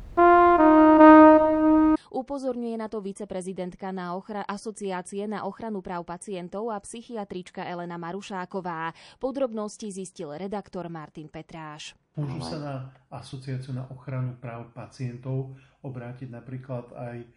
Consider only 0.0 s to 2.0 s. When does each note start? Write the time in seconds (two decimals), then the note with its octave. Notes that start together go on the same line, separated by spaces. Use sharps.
0.18 F4
0.58 D#4
0.99 D#4
1.40 D#4